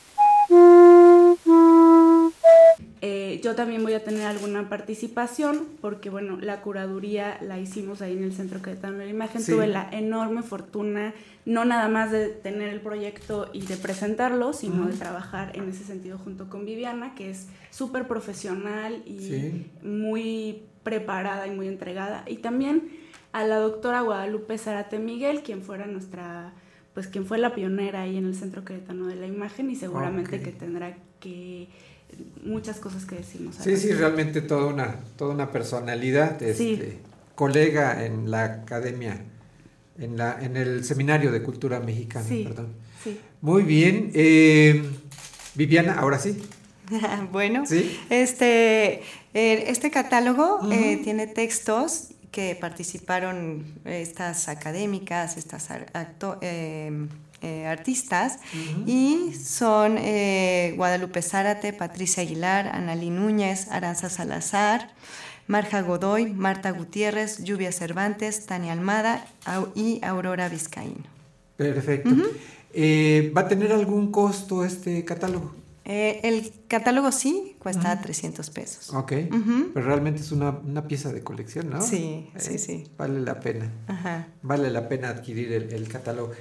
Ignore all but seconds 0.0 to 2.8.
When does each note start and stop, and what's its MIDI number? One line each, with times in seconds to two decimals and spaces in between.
0.18 0.43 80
0.50 1.32 65
1.46 2.26 64
2.44 2.70 76